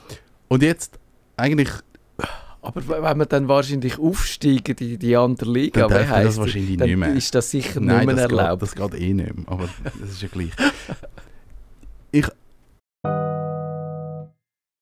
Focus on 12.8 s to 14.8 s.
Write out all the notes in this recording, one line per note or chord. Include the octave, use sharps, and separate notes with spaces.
G2 D#3 B4 D#5 F#5 D#6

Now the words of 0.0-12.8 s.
Und jetzt eigentlich... Aber wenn wir dann wahrscheinlich aufsteigen, die, die andere Liga, dann heisst das wahrscheinlich dann nicht mehr. ist das sicher Nein, nicht mehr das erlaubt. Geht, das geht eh nicht mehr, aber das ist ja gleich. Ich